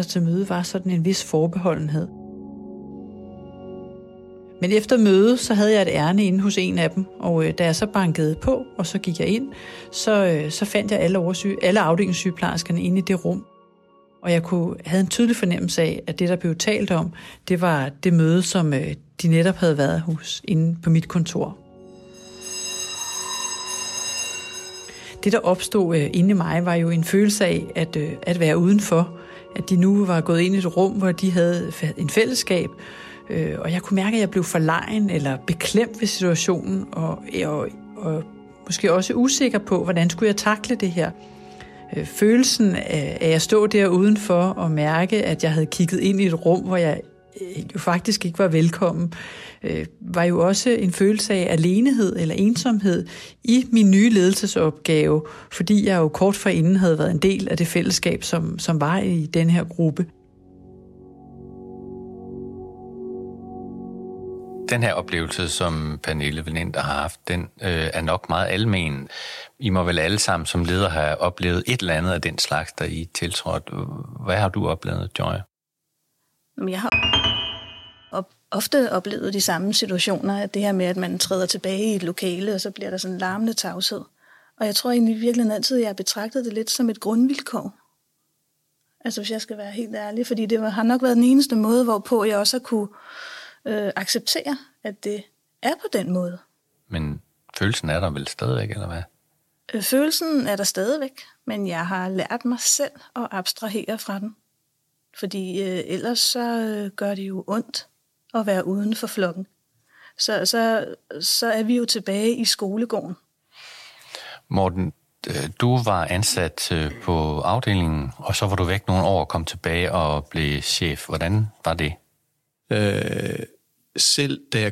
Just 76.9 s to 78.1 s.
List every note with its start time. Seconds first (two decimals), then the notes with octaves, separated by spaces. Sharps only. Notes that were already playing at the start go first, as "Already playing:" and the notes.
76.92 D#7
77.03 F7
77.13 G7
77.24 F#7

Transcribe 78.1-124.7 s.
op, ofte oplevet de samme situationer, at det her med, at man træder tilbage i et lokale, og så bliver der sådan en larmende tavshed. Og jeg tror egentlig virkelig altid, at jeg har betragtet det lidt som et grundvilkår. Altså hvis jeg skal være helt ærlig, fordi det har nok været den eneste måde, hvorpå jeg også har kunne øh, acceptere, at det er på den måde. Men følelsen er der vel stadigvæk, eller hvad? Øh, følelsen er der stadigvæk, men jeg har lært mig selv at abstrahere fra den. Fordi øh, ellers så øh, gør det jo ondt at være uden for flokken. Så, så, så er vi jo tilbage i skolegården. Morten, øh, du var ansat øh, på afdelingen, og så var du væk nogle år og kom tilbage og blev chef. Hvordan var det? Øh, selv da jeg